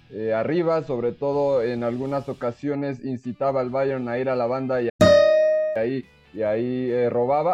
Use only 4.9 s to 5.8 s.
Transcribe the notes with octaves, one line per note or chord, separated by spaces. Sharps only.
D#5